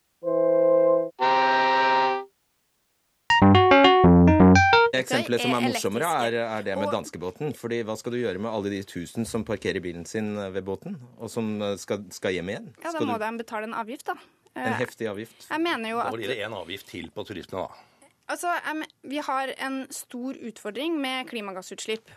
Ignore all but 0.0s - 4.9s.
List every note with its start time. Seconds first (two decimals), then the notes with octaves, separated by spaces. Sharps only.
0.25 E3 C5
1.21 C4 G4 A#5
3.30 A#5
3.42 G2
3.55 F#4
3.71 C#4
3.84 F#4
4.04 F2
4.28 D#4
4.40 F#2
4.55 G5
4.73 A#4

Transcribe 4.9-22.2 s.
Men det eksempelet som er morsommere, er, er det med og... danskebåten. Fordi hva skal du gjøre med alle de tusen som parkerer bilen sin ved båten, og som eh, skal, skal hjem igjen? Ja, Da må du... de betale en avgift, da. En heftig avgift. Jeg mener jo at... Da blir det en avgift til på turistene, da. Altså, Vi har en stor utfordring med klimagassutslipp.